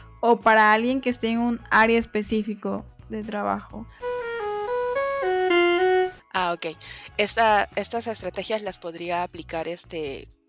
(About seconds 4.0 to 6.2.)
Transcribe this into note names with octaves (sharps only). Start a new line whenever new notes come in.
B4
A#4
G#4
B4
C#5
F#4
F4
F#4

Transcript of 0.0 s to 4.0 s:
o para alguien que esté en un área específico de trabajo?